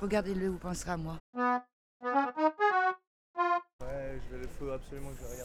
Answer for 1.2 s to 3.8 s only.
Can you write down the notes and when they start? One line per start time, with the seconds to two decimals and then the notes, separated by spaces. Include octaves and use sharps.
1.36 B3
2.03 B3
2.13 C#4
2.24 B3
2.37 D#4
2.60 G#4
2.70 F#4
3.37 F4